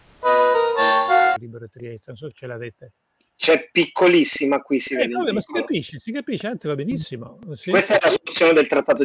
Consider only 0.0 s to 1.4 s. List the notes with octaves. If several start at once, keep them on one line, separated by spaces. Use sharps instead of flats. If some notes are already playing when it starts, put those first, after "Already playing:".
B4 D#5
A#4
C#5 G5 A5
F#4 F5